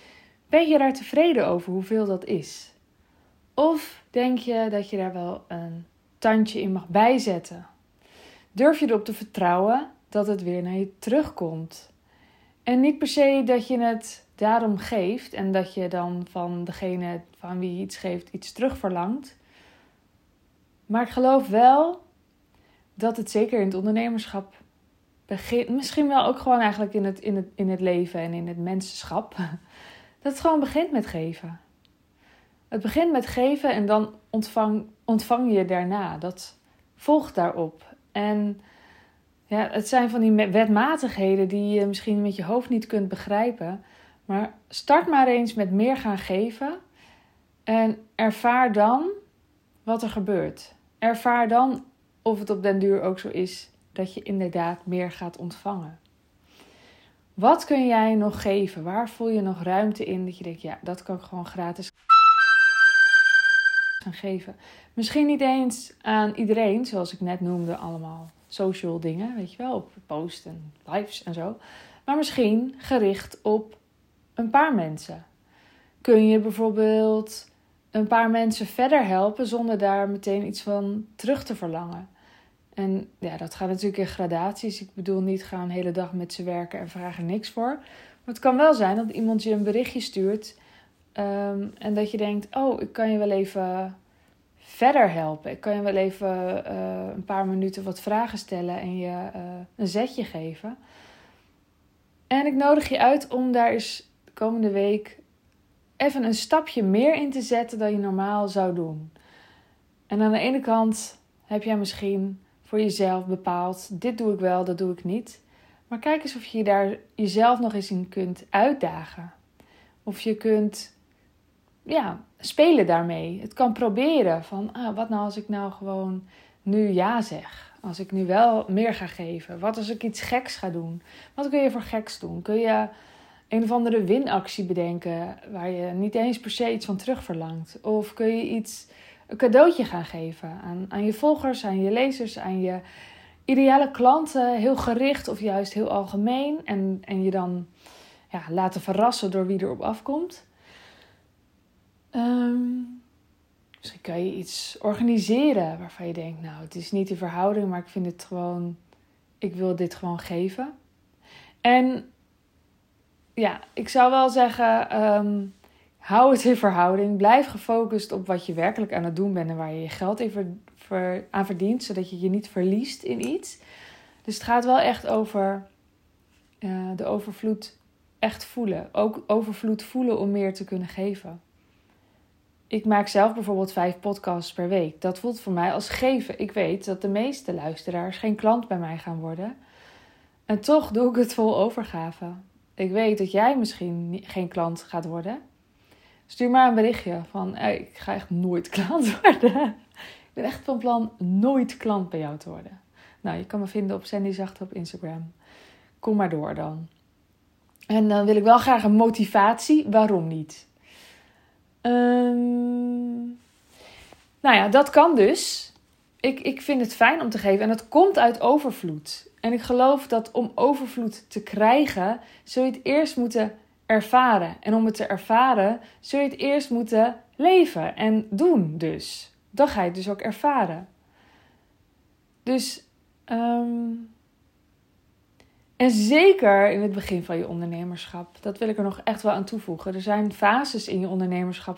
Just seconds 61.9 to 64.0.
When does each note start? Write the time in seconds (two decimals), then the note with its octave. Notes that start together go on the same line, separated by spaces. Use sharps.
62.09 E6
62.38 G6